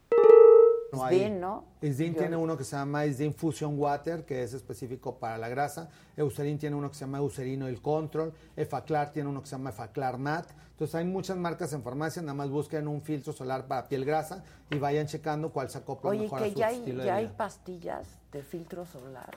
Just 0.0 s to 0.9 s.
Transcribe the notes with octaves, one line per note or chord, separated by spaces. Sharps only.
A#4
G#4
A4
A#4